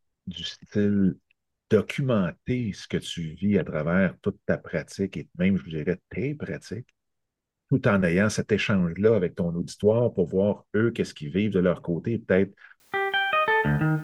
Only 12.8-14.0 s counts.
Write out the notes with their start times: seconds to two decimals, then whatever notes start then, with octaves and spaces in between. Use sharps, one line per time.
12.94 G4
13.14 G5
13.33 D#5
13.48 A4
13.65 D2
13.81 D#3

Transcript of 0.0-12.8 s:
du style documenter ce que tu vis à travers toute ta pratique et même, je dirais, tes pratiques, tout en ayant cet échange-là avec ton auditoire pour voir eux, qu'est-ce qu'ils vivent de leur côté, peut-être